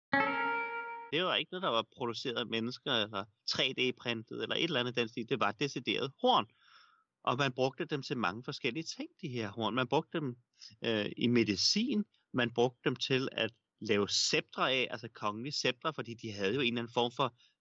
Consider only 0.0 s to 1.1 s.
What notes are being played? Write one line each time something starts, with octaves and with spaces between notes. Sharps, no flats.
C#4
A4
A#4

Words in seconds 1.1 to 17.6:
Det var ikke noget, der var produceret af mennesker, eller 3D-printet, eller et eller andet den stil. Det var decideret horn. Og man brugte dem til mange forskellige ting, de her horn. Man brugte dem øh, i medicin, man brugte dem til at lave sceptre af, altså kongelige sceptre, fordi de havde jo en eller anden form for